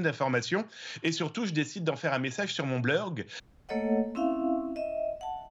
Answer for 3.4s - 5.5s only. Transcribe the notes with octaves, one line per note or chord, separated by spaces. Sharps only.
A3 A#3 A4 C#5 D#5 F#5
C4 C#4 E4 E5 F5
D#5 E5
F#5 A5